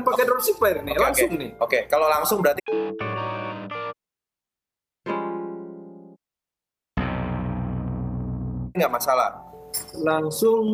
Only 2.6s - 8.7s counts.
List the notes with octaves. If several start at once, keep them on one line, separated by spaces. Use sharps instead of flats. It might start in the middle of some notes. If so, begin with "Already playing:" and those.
G2 E4 A4 G#5
F#2 A2 G#3 F#4 C#5 D5
G2 D#4 A#5
D4 A#4 D5
F3 G3 G#3 C#4
B1 F2 C3